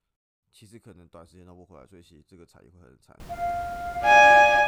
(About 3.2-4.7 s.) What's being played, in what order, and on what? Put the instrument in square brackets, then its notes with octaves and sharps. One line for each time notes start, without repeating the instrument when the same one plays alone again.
[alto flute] F5
[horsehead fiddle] D5 G#5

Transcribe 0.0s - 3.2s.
其实可能短时间都不回来，所以其实这个产业会很惨。